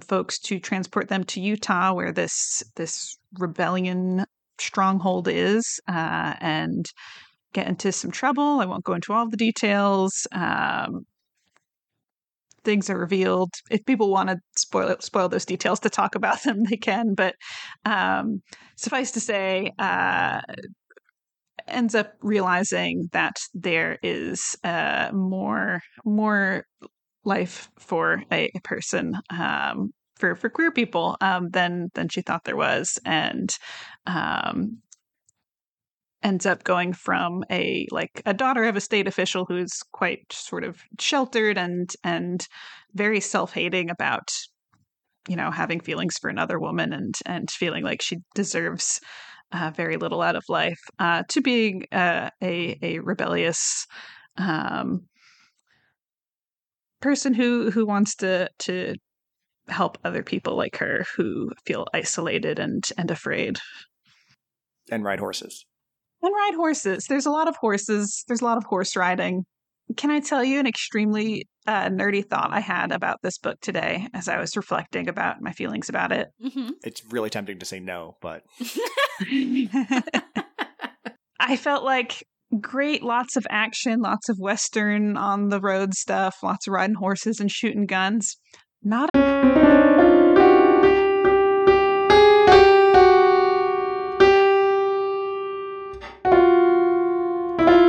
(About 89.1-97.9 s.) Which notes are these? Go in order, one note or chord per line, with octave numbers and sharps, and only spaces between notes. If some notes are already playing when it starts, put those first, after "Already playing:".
C#4
C4
D#4
D4
C#4
F4
G4
F#4
G4
G4
G4
G#4
F#4
G4
F#4
G4
F#4
F4
E4
F4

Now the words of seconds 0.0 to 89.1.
folks to transport them to Utah, where this this rebellion stronghold is, uh, and get into some trouble. I won't go into all the details. Um, things are revealed. If people want to spoil spoil those details to talk about them, they can. But um, suffice to say, uh, ends up realizing that there is uh, more more life for a, person um, for for queer people um, than than she thought there was, and um, ends up going from a like a daughter of a state official who's quite sort of sheltered and and very self-hating about you know having feelings for another woman and and feeling like she deserves uh, very little out of life uh, to being uh, a a rebellious um, person who who wants to to help other people like her who feel isolated and and afraid and ride horses and ride horses. There's a lot of horses. There's a lot of horse riding. Can I tell you an extremely uh, nerdy thought I had about this book today as I was reflecting about my feelings about it? Mm-hmm. It's really tempting to say no, but I felt like great, lots of action, lots of Western on the road stuff, lots of riding horses and shooting guns. Not